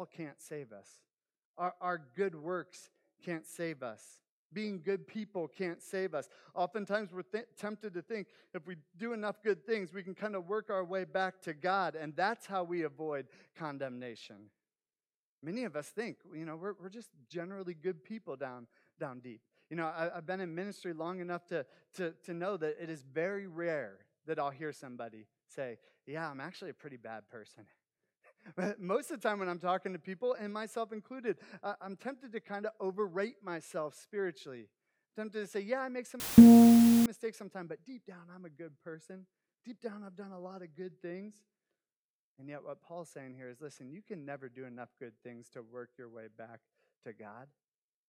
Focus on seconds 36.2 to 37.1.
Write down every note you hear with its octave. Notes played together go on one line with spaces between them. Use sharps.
A#3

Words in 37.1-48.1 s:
mistakes sometimes, but deep down, I'm a good person. Deep down, I've done a lot of good things. And yet, what Paul's saying here is listen, you can never do enough good things to work your way back to God